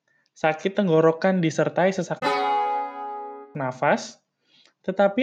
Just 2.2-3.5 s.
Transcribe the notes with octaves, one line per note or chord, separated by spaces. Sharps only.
B3 C#4 G#4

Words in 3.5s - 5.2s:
nafas, tetapi